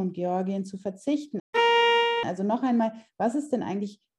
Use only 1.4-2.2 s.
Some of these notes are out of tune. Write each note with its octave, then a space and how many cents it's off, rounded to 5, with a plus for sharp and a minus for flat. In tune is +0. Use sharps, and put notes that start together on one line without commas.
A#4 +10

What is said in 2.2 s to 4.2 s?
Also noch einmal, was ist denn eigentlich